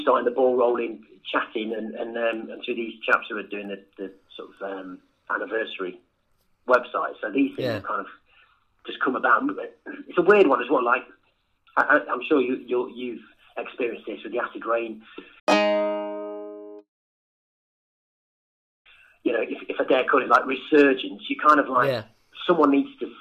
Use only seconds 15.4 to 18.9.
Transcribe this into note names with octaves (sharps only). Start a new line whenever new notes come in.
G#3 D#4 G#4 D#5